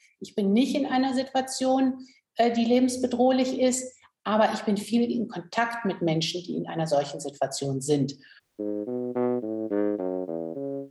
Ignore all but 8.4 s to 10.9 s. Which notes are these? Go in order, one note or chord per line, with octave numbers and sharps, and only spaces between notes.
G#2
B2
B2
A2
G#2
F#2
E2
C#3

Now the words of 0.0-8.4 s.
ich bin nicht in einer Situation, äh, die lebensbedrohlich ist, aber ich bin viel in Kontakt mit Menschen, die in einer solchen Situation sind.